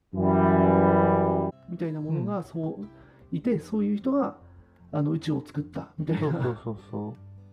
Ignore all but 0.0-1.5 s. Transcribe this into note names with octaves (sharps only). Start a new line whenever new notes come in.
F#2 E3 G3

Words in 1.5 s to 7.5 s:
みたいなものがそういて、そういう人があの宇宙を作ったみたいそうそうなそうそ